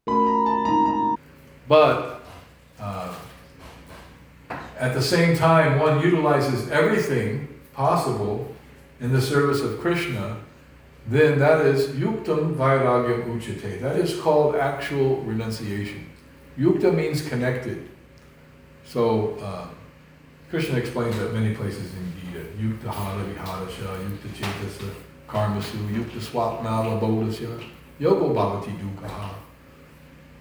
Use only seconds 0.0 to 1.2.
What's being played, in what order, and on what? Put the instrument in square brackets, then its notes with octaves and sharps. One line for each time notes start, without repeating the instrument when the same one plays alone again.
[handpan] A3 C#4 F#4 A#4 [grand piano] B5
[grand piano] A#5
A5
[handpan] G#3 C4 D#4 [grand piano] A#5
[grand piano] A#5